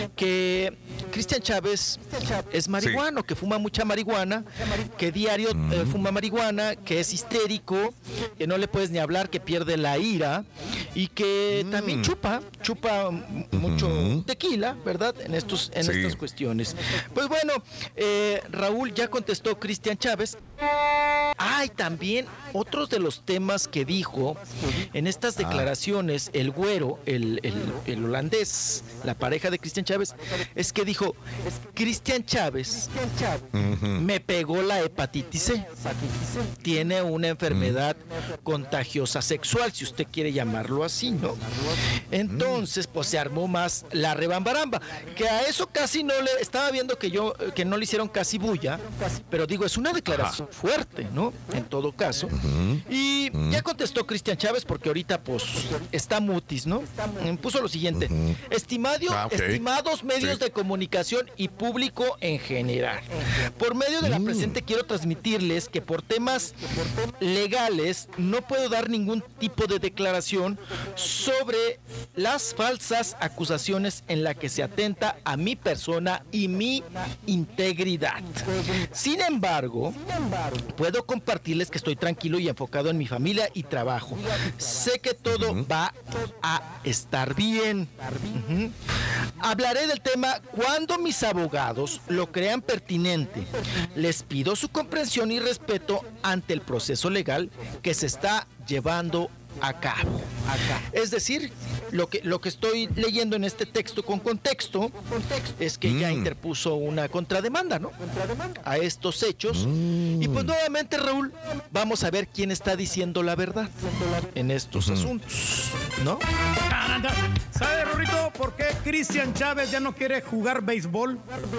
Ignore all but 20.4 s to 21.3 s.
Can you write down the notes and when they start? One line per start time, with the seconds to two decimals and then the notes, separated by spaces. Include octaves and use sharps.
20.59 D4